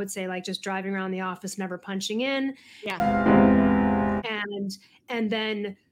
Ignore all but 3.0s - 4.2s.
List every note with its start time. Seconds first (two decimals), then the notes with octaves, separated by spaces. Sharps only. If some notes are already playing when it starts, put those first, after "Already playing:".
Already playing: E2 C3 E3 G#3 C4 F5
3.25 E2 C3 E3 G#3 C4